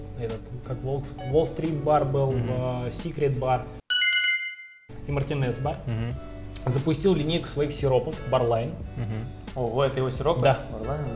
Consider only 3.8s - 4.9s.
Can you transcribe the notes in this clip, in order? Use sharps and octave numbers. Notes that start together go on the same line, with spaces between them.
F#6
C7
F#6
C7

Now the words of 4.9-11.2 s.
и Мартинес бар. Мгм. Запустил линейку своих сиропов, Барлайн. Мгм. Ого, это его сироп? Да. Барлайн?